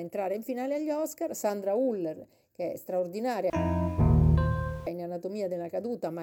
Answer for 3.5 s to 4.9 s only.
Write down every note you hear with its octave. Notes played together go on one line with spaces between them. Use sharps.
F2 D#4 E4
G#1 D#2 A#2
C5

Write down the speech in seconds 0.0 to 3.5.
a entrare in finale agli Oscar, Sandra Huller che è straordinaria